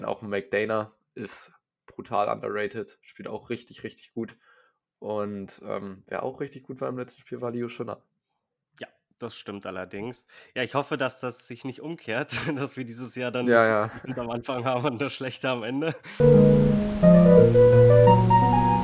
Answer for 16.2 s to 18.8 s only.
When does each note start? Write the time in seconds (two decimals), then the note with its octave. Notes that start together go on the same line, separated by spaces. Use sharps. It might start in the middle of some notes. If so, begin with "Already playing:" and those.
Already playing: D3 A#3 A#4 B4
16.34 G#3
16.68 G#3
17.03 F3 D#5
17.14 D5
17.26 B4
17.37 A#2 A#4
17.54 B4
17.72 A#2 B4
17.90 D5
18.07 F#3 A#5
18.30 A#5
18.42 B3
18.53 G#5
18.68 G#5